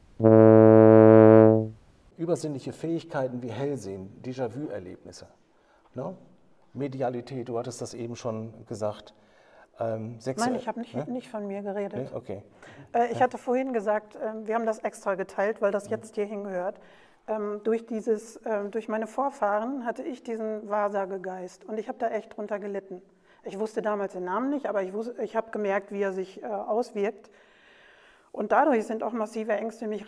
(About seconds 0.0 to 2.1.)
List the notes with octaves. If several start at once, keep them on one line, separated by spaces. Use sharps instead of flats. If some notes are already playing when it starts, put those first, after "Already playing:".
A2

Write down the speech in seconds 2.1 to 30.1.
Übersinnliche Fähigkeiten wie Hellsehen, Déjà-vu-Erlebnisse. Ne? Medialität, du hattest das eben schon gesagt. Ähm, Nein, ich habe nicht, ne? nicht von mir geredet. Nee? Okay. Äh, ich hatte vorhin gesagt, äh, wir haben das extra geteilt, weil das jetzt hier hingehört. Ähm, durch, dieses, äh, durch meine Vorfahren hatte ich diesen Wahrsagegeist und ich habe da echt drunter gelitten. Ich wusste damals den Namen nicht, aber ich, ich habe gemerkt, wie er sich äh, auswirkt. Und dadurch sind auch massive Ängste in mich